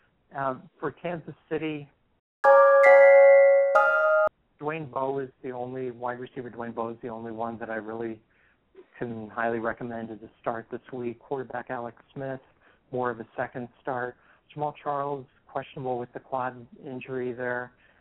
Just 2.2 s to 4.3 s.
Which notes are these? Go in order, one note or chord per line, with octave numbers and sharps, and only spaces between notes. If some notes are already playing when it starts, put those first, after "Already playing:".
C#5 G#5 A#5 D6 F6 G#6
C#5 F#5 F6 B6 C7
D#5 G#5 D#6 F6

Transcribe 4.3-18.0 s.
Dwayne Bowe is the only wide receiver. Dwayne Bowe is the only one that I really can highly recommend as a start this week. Quarterback Alex Smith, more of a second start. Jamaal Charles questionable with the quad injury there.